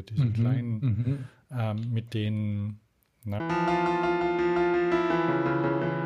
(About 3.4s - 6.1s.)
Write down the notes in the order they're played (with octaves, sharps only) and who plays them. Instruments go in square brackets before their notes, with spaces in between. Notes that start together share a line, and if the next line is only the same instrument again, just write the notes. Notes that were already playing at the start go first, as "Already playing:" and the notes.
Already playing: [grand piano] E3
F3
F4
F4
F4
F4
F3
F4
F3
E4
E3
C#3
C#3
C#3
E3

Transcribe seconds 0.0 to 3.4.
diese mhm, kleinen, mhm. Ähm, mit den, na,